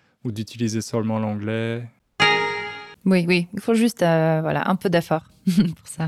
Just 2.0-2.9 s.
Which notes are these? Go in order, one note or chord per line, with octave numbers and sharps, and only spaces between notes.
G#4 A#4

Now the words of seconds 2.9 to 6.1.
Oui, oui, il faut juste euh, voilà, un peu d'effort pour ça.